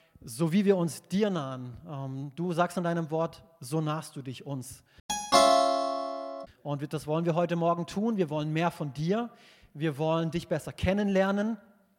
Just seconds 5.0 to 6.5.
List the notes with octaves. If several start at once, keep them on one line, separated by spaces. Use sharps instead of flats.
G#5
C#4 F4 E5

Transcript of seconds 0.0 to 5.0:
so wie wir uns dir nahen. Ähm, du sagst in deinem Wort, so nahst du dich uns.